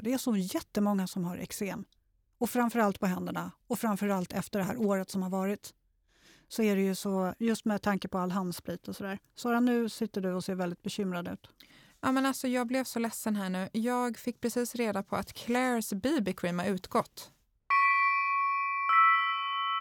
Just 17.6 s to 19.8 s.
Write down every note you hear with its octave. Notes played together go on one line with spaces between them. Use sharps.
C#6 B6 D7
E6 B6